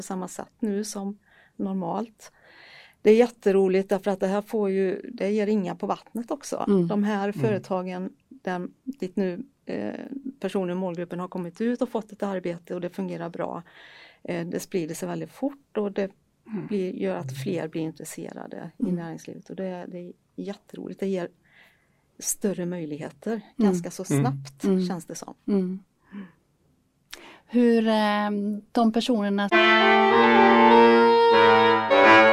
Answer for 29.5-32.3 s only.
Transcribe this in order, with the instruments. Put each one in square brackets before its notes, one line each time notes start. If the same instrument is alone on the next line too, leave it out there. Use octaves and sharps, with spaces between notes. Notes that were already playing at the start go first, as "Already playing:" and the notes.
[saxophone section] A3 [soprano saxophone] F4
[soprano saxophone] G4
[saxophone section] A#2 [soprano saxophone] A#4
[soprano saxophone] A4
G4
A4
A#4
[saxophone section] A2
[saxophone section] G2 [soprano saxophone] C#5
[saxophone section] A2